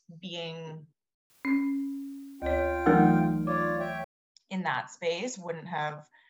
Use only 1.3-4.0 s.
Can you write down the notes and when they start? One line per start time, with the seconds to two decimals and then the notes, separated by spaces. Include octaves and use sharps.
1.45 C#4
2.42 D2 F4 C#5 G5
2.86 E3 F#3 A3 D#4 A#4 F#5
3.47 F4 C#5 D5 D6
3.80 C#5 E5 G5